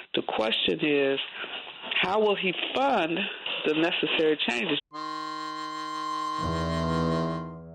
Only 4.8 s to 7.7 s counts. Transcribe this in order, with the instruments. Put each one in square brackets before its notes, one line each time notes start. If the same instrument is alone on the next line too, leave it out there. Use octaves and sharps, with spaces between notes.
[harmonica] D#3 C6
[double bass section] E2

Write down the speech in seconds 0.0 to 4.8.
The question is, how will he fund the necessary changes?